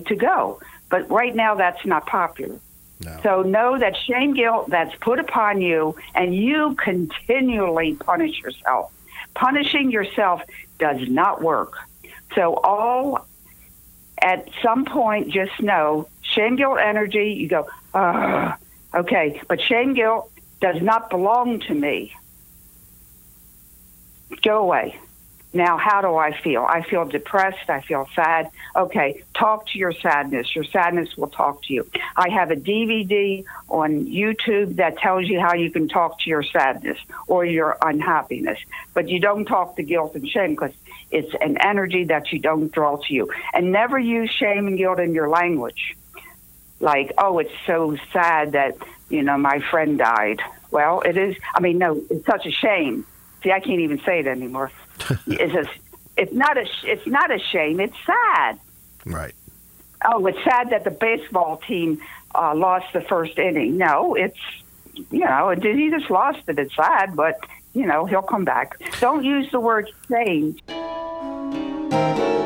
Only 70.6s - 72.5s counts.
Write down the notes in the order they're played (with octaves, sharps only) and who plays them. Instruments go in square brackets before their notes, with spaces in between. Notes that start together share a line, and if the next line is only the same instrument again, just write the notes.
[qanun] E4 D5 G#5
[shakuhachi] C#4
[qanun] G3 D#4
[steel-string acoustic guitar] D#3 C4 A#4 [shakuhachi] E5
[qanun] A3 C#4 A4 [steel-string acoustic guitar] E4 [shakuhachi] F#4 [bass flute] A#4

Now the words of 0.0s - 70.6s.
to go. But right now, that's not popular. No. So know that shame guilt that's put upon you, and you continually punish yourself. Punishing yourself does not work. So all at some point, just know shame guilt energy. You go. Okay, but shame guilt does not belong to me. Go away. Now, how do I feel? I feel depressed. I feel sad. Okay, talk to your sadness. Your sadness will talk to you. I have a DVD on YouTube that tells you how you can talk to your sadness or your unhappiness, but you don't talk to guilt and shame because it's an energy that you don't draw to you. And never use shame and guilt in your language. Like, oh, it's so sad that, you know, my friend died. Well, it is, I mean, no, it's such a shame. See, I can't even say it anymore. it's, a, it's, not a, it's not a shame, it's sad. Right. Oh, it's sad that the baseball team uh, lost the first inning. No, it's, you know, he just lost it. It's sad, but you know, he'll come back. Don't use the word shame